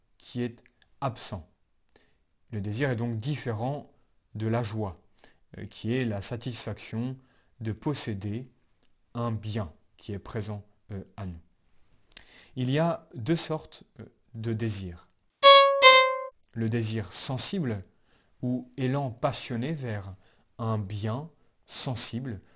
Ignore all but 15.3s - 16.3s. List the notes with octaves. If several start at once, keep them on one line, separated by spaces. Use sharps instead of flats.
C#5
C5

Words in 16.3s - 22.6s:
Le désir sensible ou élan passionné vers un bien sensible